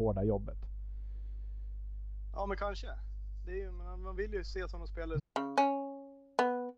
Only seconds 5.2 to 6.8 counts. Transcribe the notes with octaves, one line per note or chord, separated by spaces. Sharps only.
C#3
C#4
B3